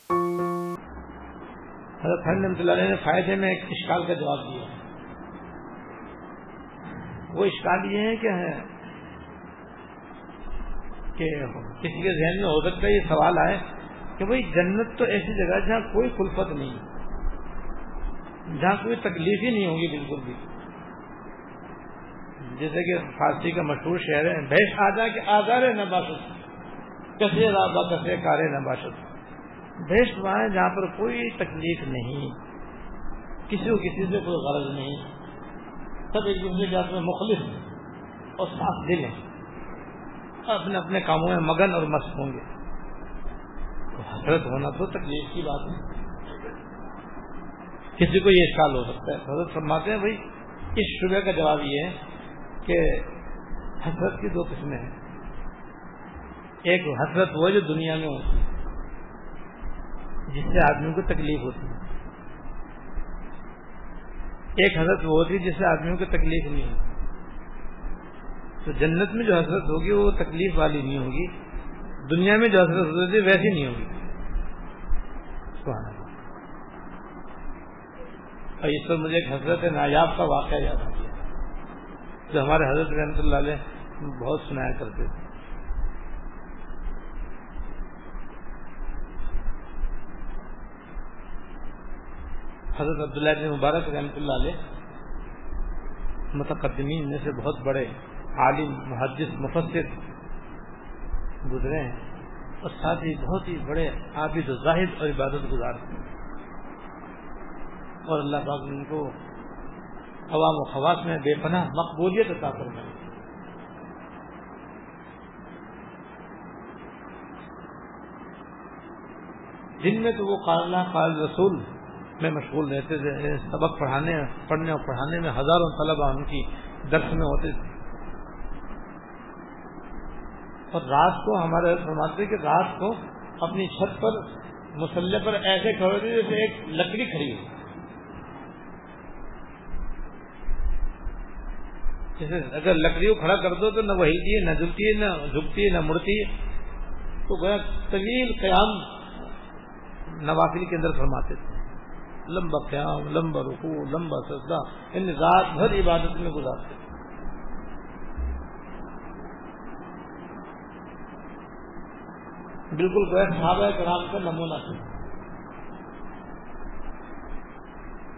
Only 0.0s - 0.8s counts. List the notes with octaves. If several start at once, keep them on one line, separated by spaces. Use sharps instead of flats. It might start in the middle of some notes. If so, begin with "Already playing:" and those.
F3 C#6
F3